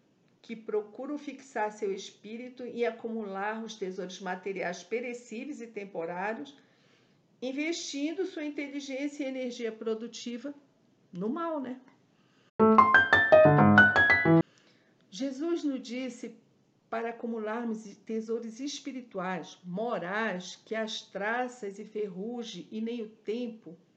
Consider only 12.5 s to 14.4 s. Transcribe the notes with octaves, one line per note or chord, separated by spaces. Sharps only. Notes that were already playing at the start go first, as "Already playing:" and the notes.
A3
C6
G6
A6
D#5
D3
G#2
F#6
G#6
B6
E3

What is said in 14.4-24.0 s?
Jesus nos disse para acumularmos tesouros espirituais, morais, que as traças e ferrugem e nem o tempo